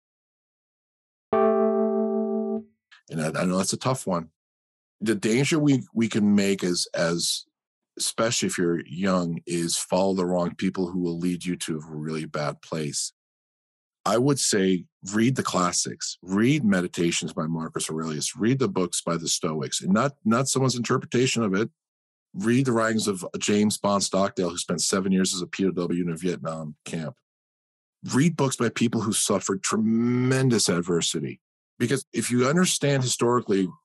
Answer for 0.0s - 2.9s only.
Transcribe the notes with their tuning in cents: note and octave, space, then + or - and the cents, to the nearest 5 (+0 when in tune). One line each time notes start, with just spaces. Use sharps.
A3 +0 G4 +0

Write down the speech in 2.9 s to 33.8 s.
And I, I know that's a tough one. The danger we we can make as as especially if you're young is follow the wrong people who will lead you to a really bad place. I would say read the classics, read Meditations by Marcus Aurelius, read the books by the Stoics, and not not someone's interpretation of it. Read the writings of James Bond Stockdale, who spent seven years as a POW in a Vietnam camp. Read books by people who suffered tremendous adversity. Because if you understand historically